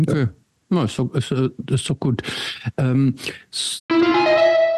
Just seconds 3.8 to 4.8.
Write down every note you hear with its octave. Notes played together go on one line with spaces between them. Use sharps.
E4
F4
G#5
D#5
E5